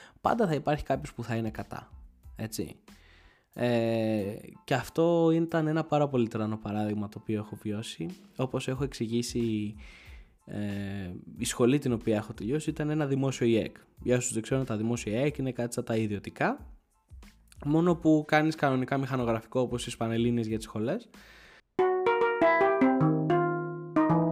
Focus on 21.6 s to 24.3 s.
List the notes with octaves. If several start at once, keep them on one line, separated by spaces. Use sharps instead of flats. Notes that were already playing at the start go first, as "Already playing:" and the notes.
F#4
A#4
A#4
E4
G4
C4
D#3
F4
D#4
E3